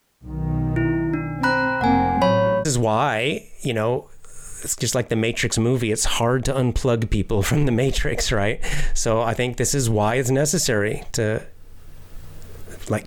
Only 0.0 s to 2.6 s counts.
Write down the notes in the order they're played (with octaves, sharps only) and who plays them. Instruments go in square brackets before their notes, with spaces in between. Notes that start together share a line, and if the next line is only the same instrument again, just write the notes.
[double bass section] B1 D#3
[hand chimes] E4
D4
[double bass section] C4 [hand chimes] A#5 B5 F#6
[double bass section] F1 A#3 C4 [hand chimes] F#5 G#5
[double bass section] A1 F#3 [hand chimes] C#5 B5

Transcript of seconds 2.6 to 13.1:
is why you know it's just like the Matrix movie. It's hard to unplug people from the Matrix, right? So I think this is why it's necessary to, like